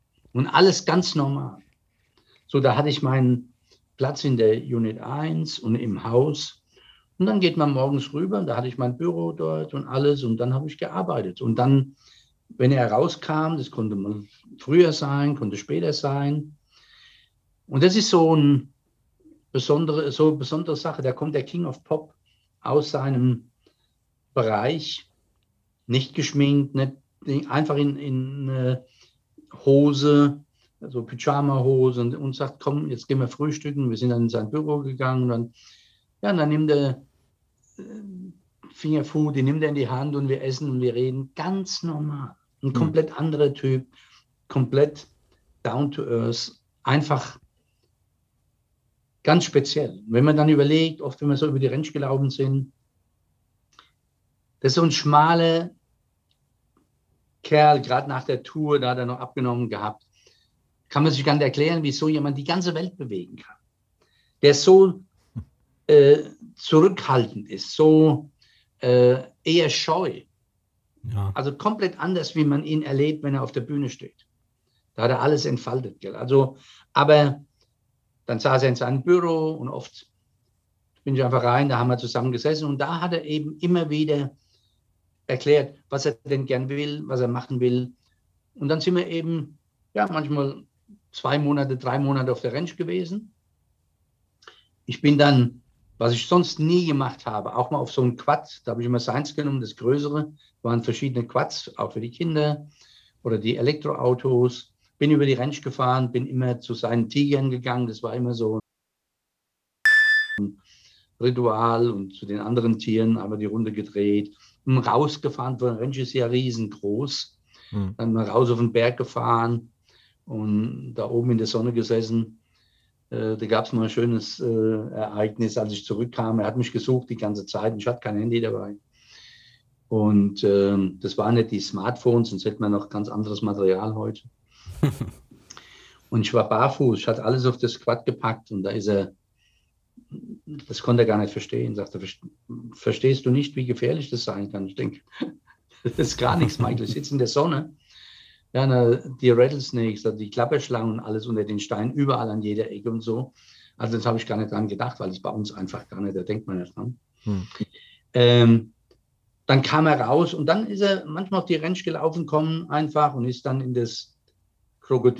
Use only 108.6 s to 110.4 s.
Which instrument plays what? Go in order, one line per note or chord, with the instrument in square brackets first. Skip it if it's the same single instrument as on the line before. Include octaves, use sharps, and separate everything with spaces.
[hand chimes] A6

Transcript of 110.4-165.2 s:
ein Ritual und zu den anderen Tieren einmal die Runde gedreht rausgefahren, von Ranch ist ja riesengroß. Mhm. Dann mal raus auf den Berg gefahren und da oben in der Sonne gesessen. Äh, da gab es mal ein schönes äh, Ereignis, als ich zurückkam. Er hat mich gesucht die ganze Zeit und ich hatte kein Handy dabei. Und äh, das waren nicht die Smartphones, sonst hätte man noch ganz anderes Material heute. und ich war barfuß, ich hatte alles auf das Quad gepackt und da ist er das konnte er gar nicht verstehen. Sagte, verstehst du nicht, wie gefährlich das sein kann? Ich denke, das ist gar nichts, Michael. Ich sitze in der Sonne. Ja, na, die Rattlesnakes, also die Klapperschlangen, alles unter den Steinen, überall an jeder Ecke und so. Also das habe ich gar nicht dran gedacht, weil es bei uns einfach gar nicht, da denkt man nicht dran. Hm. Ähm, dann kam er raus und dann ist er manchmal auf die Ranch gelaufen, kommen einfach und ist dann in das